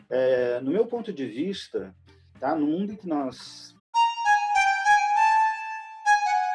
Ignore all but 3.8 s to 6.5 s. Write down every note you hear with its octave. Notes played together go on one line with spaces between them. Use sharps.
A#5
G#5
G5
G#5
A5
G#5
F#5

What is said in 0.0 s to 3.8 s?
É, no meu ponto de vista, tá? No mundo em que nós